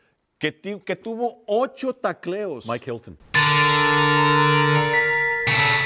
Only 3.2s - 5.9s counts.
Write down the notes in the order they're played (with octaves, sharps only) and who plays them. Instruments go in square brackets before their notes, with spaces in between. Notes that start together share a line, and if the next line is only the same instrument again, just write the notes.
[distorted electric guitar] D3 [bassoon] A#4 [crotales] A6
[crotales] B6
[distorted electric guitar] C#3 A4